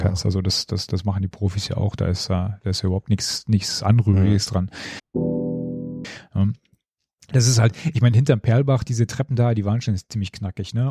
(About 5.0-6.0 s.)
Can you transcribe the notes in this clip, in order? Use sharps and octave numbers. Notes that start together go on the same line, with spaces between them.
E2 B2 G3 B3 D4